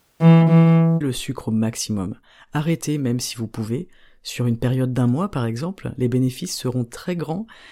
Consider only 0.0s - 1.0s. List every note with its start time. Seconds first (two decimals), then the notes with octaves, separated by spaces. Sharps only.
0.21 E3
0.50 E3